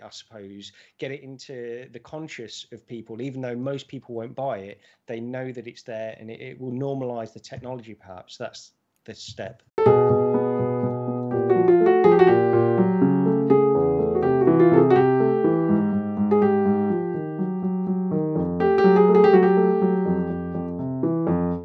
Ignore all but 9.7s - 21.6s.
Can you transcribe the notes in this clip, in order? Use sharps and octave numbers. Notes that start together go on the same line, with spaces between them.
A4
B2 G#4
B2
B3
B2
B2
B3
A#2 G4
F#4
F3
F4
A3
F#4
F3 G#4
G4
F#4
A#2 G4
A#2
F#3
C#3
A3
C#3 G#4
E2
A3
F#4
C3 G4
F#4
E3
F4
C3 A4
G#4
F#4
C3 G4
A3
E3
G#2
G#2
G#2
G#4
G#2 G4
G#2
F3
D#3
F#3
F#3
F#3
D#3
F2
A3 G4
G4
F#3
G#4
A3
G#4
G4
F#3 F#4
G4
A3
F#3
F2
F2
F2
C3
E3
F2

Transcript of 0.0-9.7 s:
I suppose, get it into the conscious of people. Even though most people won't buy it, they know that it's there, and it, it will normalise the technology. Perhaps that's this step.